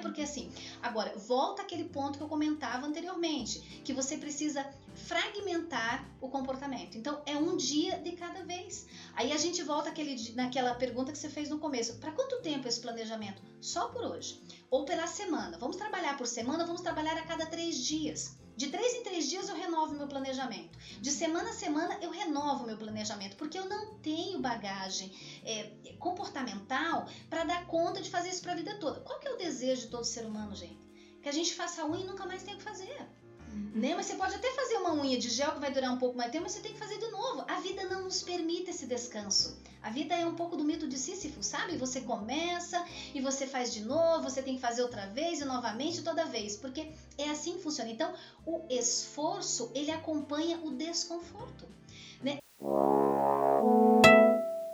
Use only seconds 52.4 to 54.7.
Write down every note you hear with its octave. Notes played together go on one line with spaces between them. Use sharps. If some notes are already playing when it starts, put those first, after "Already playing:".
C#2
A3 B3
E5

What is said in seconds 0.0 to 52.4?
Porque assim, agora volta aquele ponto que eu comentava anteriormente, que você precisa fragmentar o comportamento. Então é um dia de cada vez. Aí a gente volta aquele, naquela pergunta que você fez no começo: para quanto tempo esse planejamento? Só por hoje. Ou pela semana. Vamos trabalhar por semana, vamos trabalhar a cada três dias. De três em três dias eu renovo meu planejamento. De semana a semana eu renovo meu planejamento, porque eu não tenho bagagem é, comportamental para dar conta de fazer isso para a vida toda. Qual que é o desejo de todo ser humano, gente? Que a gente faça unha e nunca mais tenha que fazer. Né? Mas você pode até fazer uma unha de gel que vai durar um pouco mais tempo, mas você tem que fazer de novo. A vida não nos permite esse descanso. A vida é um pouco do mito de Sísifo, sabe? Você começa e você faz de novo, você tem que fazer outra vez e novamente toda vez, porque é assim que funciona. Então, o esforço, ele acompanha o desconforto. Né?